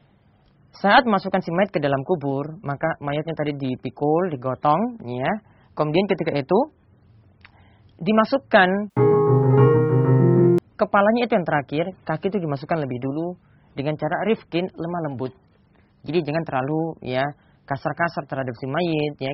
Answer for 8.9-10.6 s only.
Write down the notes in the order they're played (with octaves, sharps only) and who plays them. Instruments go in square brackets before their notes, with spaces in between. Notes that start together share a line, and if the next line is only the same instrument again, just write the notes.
[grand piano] D#3 G#4
D#3
C3
C3
G#4
D#3 A#4
D#3
C3
C3
F3
F3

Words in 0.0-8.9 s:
Saat masukkan si mayat ke dalam kubur, maka mayatnya tadi dipikul, digotong, ya. Kemudian ketika itu dimasukkan